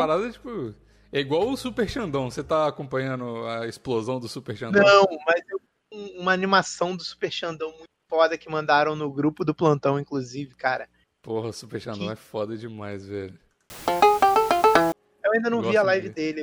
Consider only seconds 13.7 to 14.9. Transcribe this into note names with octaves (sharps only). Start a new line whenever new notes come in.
F3
G#4
G4
A4
F4
A4
E3